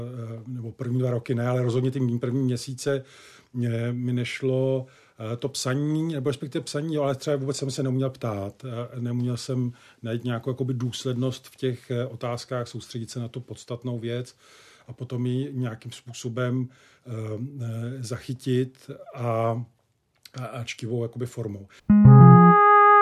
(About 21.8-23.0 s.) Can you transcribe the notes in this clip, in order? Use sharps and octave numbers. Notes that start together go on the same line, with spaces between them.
G#3
C3 G#4
F3